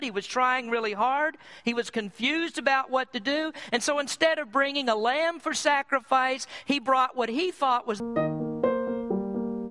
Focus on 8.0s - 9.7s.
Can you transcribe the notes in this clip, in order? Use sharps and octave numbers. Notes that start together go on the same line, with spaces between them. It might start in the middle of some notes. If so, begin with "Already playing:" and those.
Already playing: A#3
D#3 D#5
A#3
A#3 C5
A#3
G3
A#3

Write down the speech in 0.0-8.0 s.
He was trying really hard. He was confused about what to do. And so instead of bringing a lamb for sacrifice, he brought what he thought was